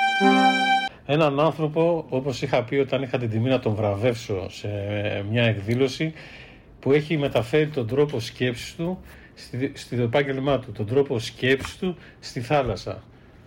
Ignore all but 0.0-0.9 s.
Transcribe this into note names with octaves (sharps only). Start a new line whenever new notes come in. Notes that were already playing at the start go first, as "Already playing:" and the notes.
Already playing: G5
G3 C4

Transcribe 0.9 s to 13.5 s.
έναν άνθρωπο όπως είχα πει όταν είχα την τιμή να τον βραβεύσω σε μια εκδήλωση που έχει μεταφέρει τον τρόπο σκέψης του στη, στη επάγγελμά του, τον τρόπο σκέψης του στη θάλασσα.